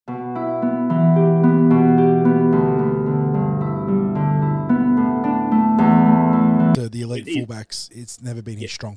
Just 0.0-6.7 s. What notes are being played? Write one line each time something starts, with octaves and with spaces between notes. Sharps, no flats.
B2
E4
B3
E3
G4
B3
B2
G4
B3
D2
B3
D3
G2
E4
G3
D3
E4
B3
A2
D4
A3
E2
A3
E3
E3